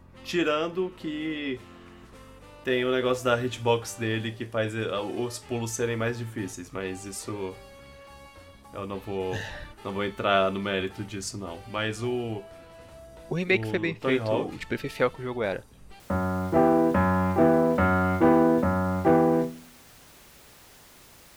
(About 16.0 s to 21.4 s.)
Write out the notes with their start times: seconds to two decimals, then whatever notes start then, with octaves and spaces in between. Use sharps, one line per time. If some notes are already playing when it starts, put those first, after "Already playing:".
16.10 F#2
16.52 E3 B3 E4 G4
16.94 F#2
17.36 E3 B3 E4 G4
17.78 F#2
18.20 E3 B3 E4 G4
18.63 F#2
19.05 E3 B3 E4 G4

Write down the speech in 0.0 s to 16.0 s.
tirando que tem o negócio da hitbox dele que faz é, os pulos serem mais difíceis, mas isso eu não vou não vou entrar no mérito disso não. Mas o O remake O foi bem Tony feito, Hawk. tipo, ele foi fiel que o jogo era.